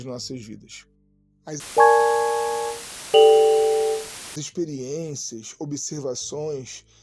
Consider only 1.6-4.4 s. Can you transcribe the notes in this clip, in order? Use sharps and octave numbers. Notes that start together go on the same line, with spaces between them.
A#4 D5 G#5 A5 C#6 G#6
G4 A4 D5 G5 F7 F#7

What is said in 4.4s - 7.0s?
experiências, observações,